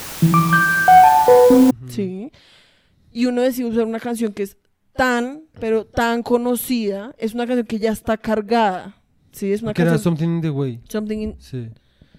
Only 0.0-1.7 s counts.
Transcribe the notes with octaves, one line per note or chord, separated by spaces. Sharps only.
E3
D6
G6
F#5
A5
B4
C4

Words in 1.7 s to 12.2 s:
¿sí? Y uno decide usar una canción que es tan, pero tan conocida, es una canción que ya está cargada, ¿sí? Es una que era. Something in the Way. Something in- Sí.